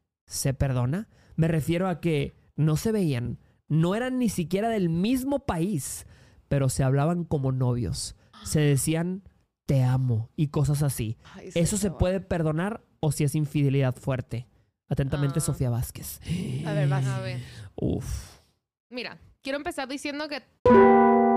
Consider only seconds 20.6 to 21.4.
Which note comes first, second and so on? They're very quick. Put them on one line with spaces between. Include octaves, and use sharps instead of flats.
B4 A#3 G4